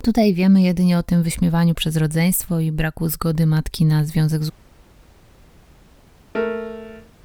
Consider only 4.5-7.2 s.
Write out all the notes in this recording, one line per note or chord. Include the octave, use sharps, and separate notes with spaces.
A3 A#4